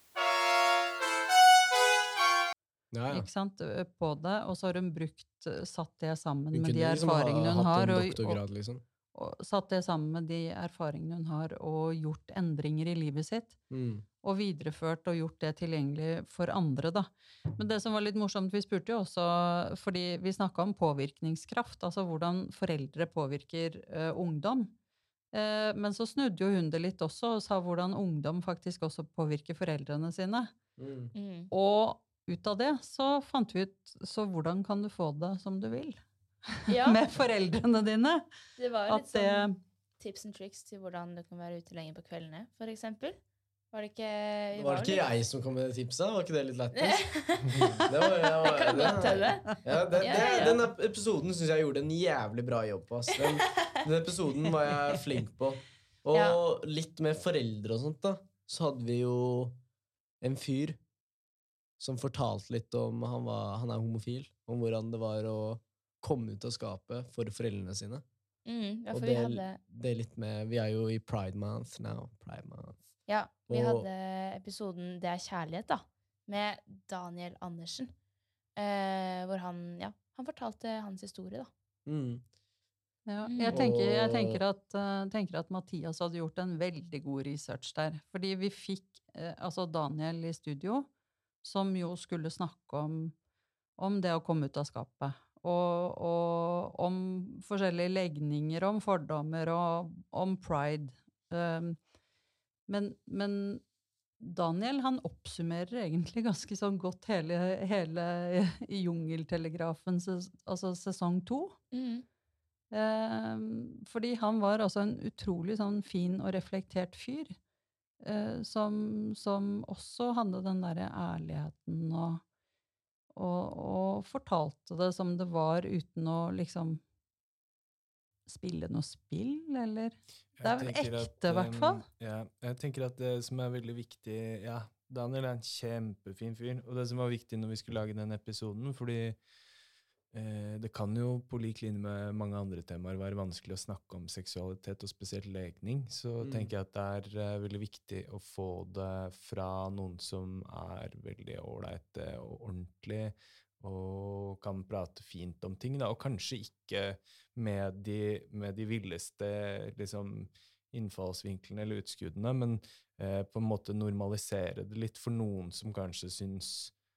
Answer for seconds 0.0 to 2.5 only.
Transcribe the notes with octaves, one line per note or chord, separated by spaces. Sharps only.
F4 A#4 C#5 E5 F5
E4 A4 C5
F#5
G#4 B4
F4 F5 G5 C#6